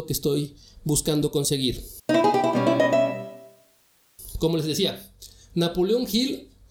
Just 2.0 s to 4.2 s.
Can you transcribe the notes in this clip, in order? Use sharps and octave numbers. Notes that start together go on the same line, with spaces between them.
D#4
E4
G#4
G4
E4
B2 G3 C#4
E4
D#5
E5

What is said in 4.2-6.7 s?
Como les decía, Napoleón Hill